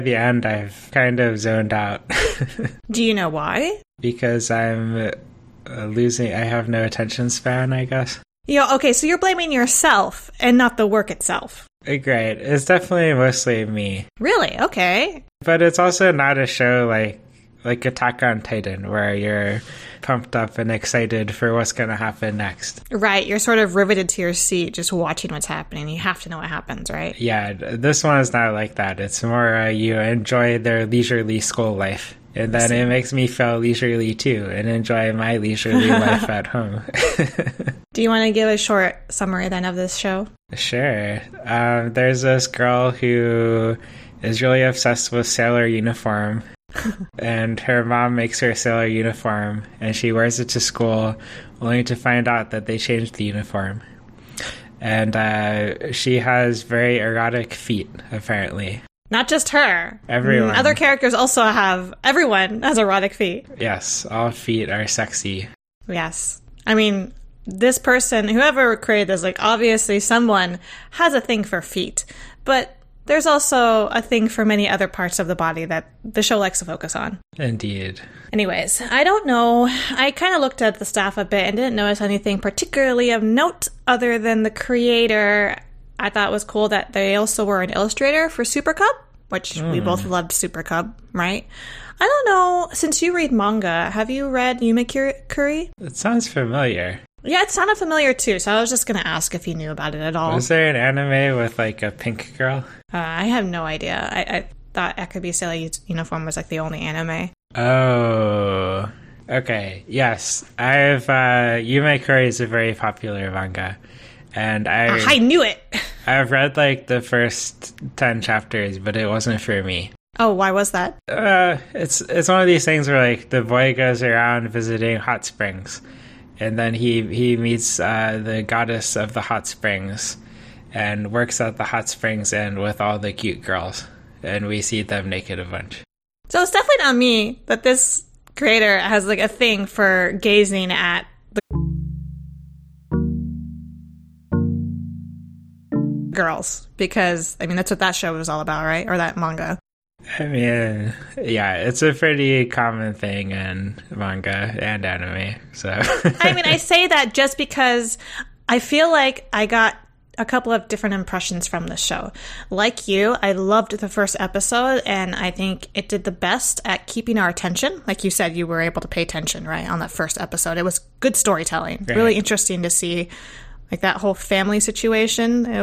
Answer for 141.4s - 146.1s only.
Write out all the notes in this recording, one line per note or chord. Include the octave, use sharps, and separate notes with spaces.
C#2 C#3 E3
D#2 D#3 F#3 A#3
F#2 D3 F3 A#3
C#3 E3 A3 D4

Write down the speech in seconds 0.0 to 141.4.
the end I've kind of zoned out Do you know why? because I'm uh, losing. I have no attention span. I guess. Yeah, okay, so you're blaming yourself and not the work itself. Uh, Great. It's definitely mostly me, Really? Okay. but it's also not a show like like Attack on Titan where you're pumped up and excited for what's going to happen next. Right, you're sort of riveted to your seat just watching what's happening. You have to know what happens, right? Yeah, this one is not like that. It's more uh, you enjoy their leisurely school life. And then it makes me feel leisurely too and enjoy my leisurely life at home. Do you want to give a short summary then of this show? sure. Um, there's this girl who is really obsessed with sailor uniform. and her mom makes her a sailor uniform and she wears it to school only to find out that they changed the uniform. And uh, she has very erotic feet, apparently. Not just her. Everyone. Other characters also have. Everyone has erotic feet. Yes, all feet are sexy. Yes. I mean, this person, whoever created this, like, obviously someone has a thing for feet. But there's also a thing for many other parts of the body that the show likes to focus on. Indeed. Anyways, I don't know. I kind of looked at the staff a bit and didn't notice anything particularly of note other than the creator. I thought it was cool that they also were an illustrator for Super Cub, which we both loved Super Cub, right? I don't know. Since you read manga, have you read Yume Cur- Curry? It sounds familiar. Yeah, it sounded familiar too, so I was just gonna ask if you knew about it at all. Was there an anime with like a pink girl? Uh, I have no idea. I, I thought Akebi Sailor Uniform was like the only anime. Oh. Okay. Yes. I've uh Yume Kuri is a very popular manga. And I I knew it! I've read like the first 10 chapters, but it wasn't for me. Oh, why was that? Uh it's it's one of these things where like the boy goes around visiting hot springs and then he he meets uh the goddess of the hot springs and works at the hot springs and with all the cute girls and we see them naked a bunch. So it's definitely not me that this creator has like a thing for gazing at the